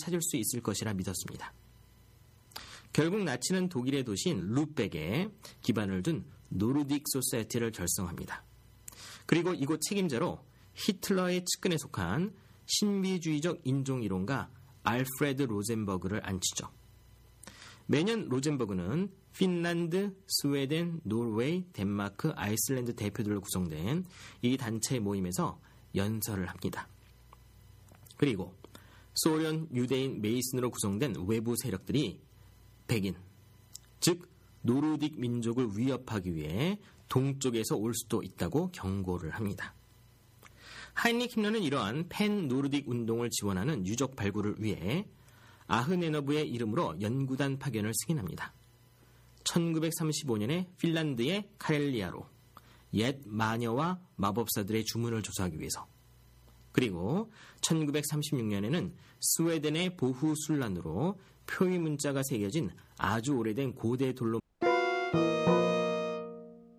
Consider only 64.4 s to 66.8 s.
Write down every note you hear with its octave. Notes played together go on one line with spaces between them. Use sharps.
F4 F#4 B4 F5
E3 A#3 D#5
F3 B4